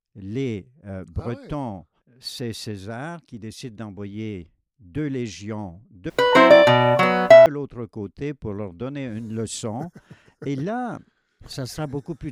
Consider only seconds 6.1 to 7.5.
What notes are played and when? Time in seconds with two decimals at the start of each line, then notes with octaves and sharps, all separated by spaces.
6.18 B4
6.35 F#3 C4 E4 C5
6.50 D5
6.67 B2
6.99 F#3 B3
7.30 B2 E5